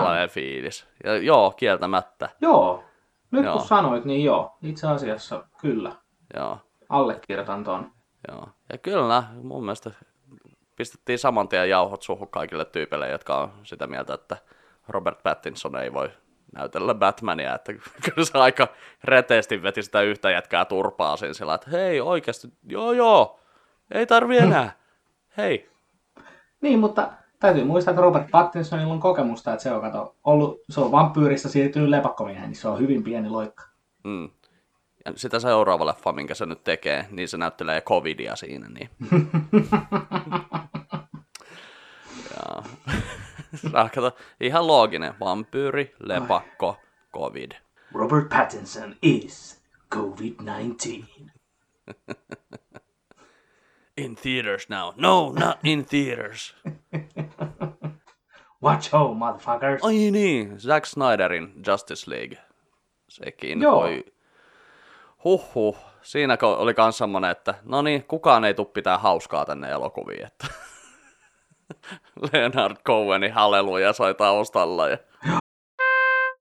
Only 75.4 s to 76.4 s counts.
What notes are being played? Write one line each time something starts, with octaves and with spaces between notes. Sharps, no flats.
C5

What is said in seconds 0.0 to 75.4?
sellainen fiilis. Ja joo, kieltämättä. Joo. Nyt Joo. kun sanoit, niin joo. Itse asiassa kyllä. Joo, Allekirjoitan ton. joo. Ja kyllä, mun mielestä pistettiin saman tien jauhot suhun kaikille tyypeille, jotka on sitä mieltä, että Robert Pattinson ei voi näytellä Batmania, että kyllä se aika reteesti veti sitä yhtä jätkää turpaa siinä sillä, että hei oikeasti, joo joo, ei tarvi enää, hei. Niin, mutta täytyy muistaa, että Robert Pattinsonilla on kokemusta, että se on, kato, ollut, se on vampyyristä siirtynyt lepakkomiehen, niin se on hyvin pieni loikka. Mm. Ja sitä seuraava leffa, minkä se nyt tekee, niin se näyttelee covidia siinä, niin. ja. Kato, ihan looginen. Vampyyri, lepakko, covid. Robert Pattinson is COVID-19. In theaters now. No, not in theaters. Watch home, motherfuckers. Ai niin, Zack Snyderin Justice League. Sekin Joo. voi... Huhhuh. Siinä oli kans semmonen, että no niin, kukaan ei tuu pitää hauskaa tänne elokuviin, että Leonard Cohenin halleluja soi taustalla ja